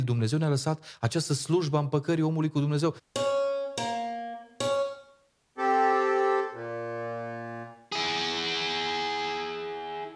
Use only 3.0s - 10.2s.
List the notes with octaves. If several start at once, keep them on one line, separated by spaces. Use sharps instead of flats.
C#4
A#3
C#4
C4 G4 A4
A#2
E4 G#4